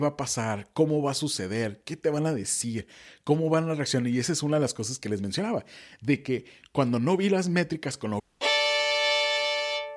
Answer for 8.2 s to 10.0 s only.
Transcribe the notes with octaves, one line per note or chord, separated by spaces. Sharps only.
A4 D5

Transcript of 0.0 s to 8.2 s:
va a pasar, cómo va a suceder, qué te van a decir, cómo van a reaccionar. Y esa es una de las cosas que les mencionaba, de que cuando no vi las métricas, cuando